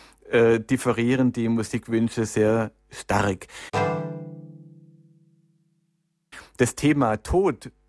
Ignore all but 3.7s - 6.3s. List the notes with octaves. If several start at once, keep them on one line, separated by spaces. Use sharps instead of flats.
D3 E3 G3 D4 C5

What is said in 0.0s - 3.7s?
äh, differieren die Musikwünsche sehr stark.